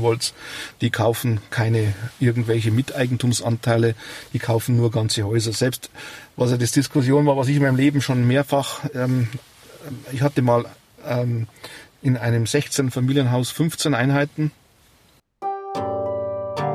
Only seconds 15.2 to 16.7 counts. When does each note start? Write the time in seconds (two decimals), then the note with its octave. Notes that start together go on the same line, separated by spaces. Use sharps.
15.42 G4 G5
15.75 F#2 A2 D5
16.06 B5
16.57 A#2 D3 G3 F5 A#5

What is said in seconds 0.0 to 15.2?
wollt, die kaufen keine irgendwelche Miteigentumsanteile, die kaufen nur ganze Häuser. Selbst was ja das Diskussion war, was ich in meinem Leben schon mehrfach, ähm, ich hatte mal ähm, in einem 16 Familienhaus 15 Einheiten